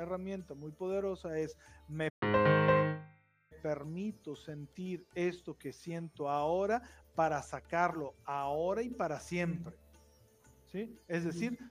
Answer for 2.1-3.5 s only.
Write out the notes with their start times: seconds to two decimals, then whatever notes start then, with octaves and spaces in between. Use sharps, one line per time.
2.22 G#2
2.34 C5
2.45 D#3
2.68 C5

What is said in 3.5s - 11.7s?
permito sentir esto que siento ahora para sacarlo ahora y para siempre. ¿Sí? Es decir,